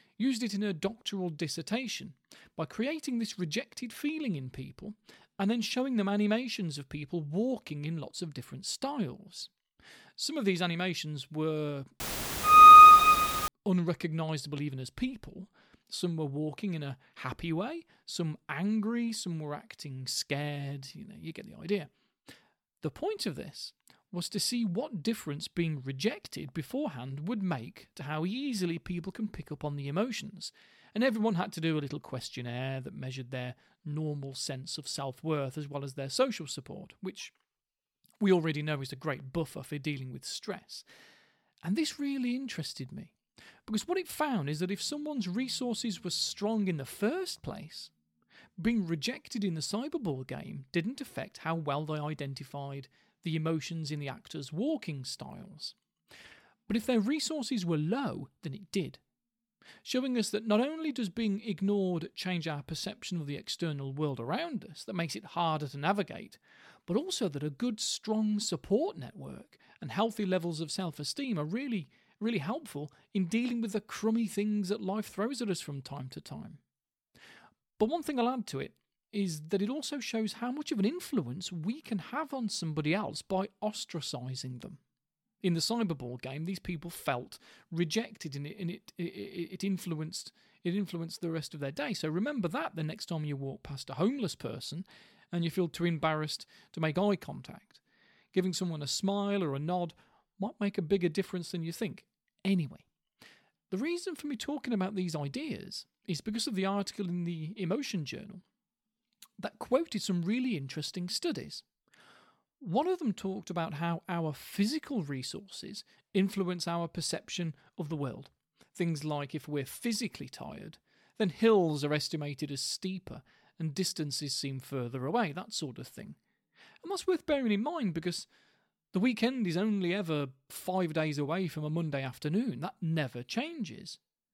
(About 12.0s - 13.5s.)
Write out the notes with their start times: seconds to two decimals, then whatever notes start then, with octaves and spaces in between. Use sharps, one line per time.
12.47 D#6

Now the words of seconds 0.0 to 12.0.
used it in her doctoral dissertation by creating this rejected feeling in people and then showing them animations of people walking in lots of different styles. Some of these animations were